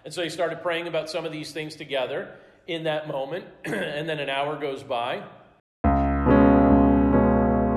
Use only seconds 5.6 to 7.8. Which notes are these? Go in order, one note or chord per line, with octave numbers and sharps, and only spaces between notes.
C#2
B2 G#3 C#4
C#2
B2 G#3 C#4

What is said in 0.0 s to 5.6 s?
And so they started praying about some of these things together in that moment. and then an hour goes by